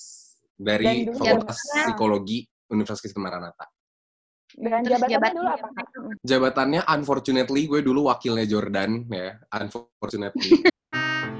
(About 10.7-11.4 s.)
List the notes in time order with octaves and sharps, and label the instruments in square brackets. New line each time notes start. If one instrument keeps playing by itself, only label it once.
[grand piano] C3 [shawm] D#4
[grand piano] A2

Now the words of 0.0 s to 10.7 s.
dari Dan Fakultas jabatannya- Psikologi Universitas Kristen Maranatha Dan Terus jabatannya jabatannya dulu apa? Kak? jabatannya unfortunately gue dulu wakilnya Jordan ya unfortunately